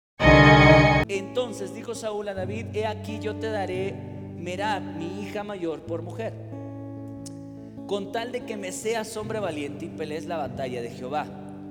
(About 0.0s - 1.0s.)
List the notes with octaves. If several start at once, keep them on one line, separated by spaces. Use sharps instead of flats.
C2 D3 D#3 D#5 G#5 C#7